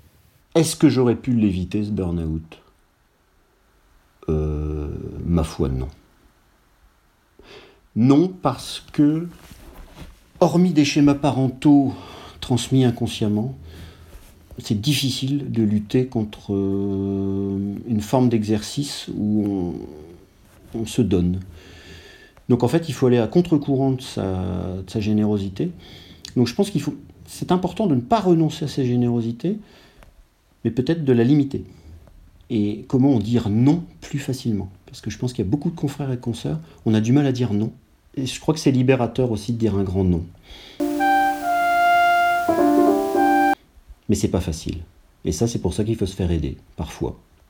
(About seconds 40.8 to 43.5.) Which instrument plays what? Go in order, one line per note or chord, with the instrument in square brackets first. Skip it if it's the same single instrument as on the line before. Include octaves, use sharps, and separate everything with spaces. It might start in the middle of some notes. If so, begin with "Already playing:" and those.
Already playing: [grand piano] D4 F4
[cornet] G5
F5
[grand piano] E4
D4 F4
F4
E4 G4
[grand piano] D4 F4 [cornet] G5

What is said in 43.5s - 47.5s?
Mais c'est pas facile. Et ça, c'est pour ça qu'il faut se faire aider, parfois.